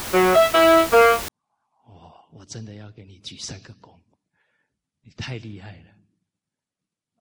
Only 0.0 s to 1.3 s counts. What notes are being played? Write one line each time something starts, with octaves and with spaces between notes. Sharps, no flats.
F#3
E5
E4
A#3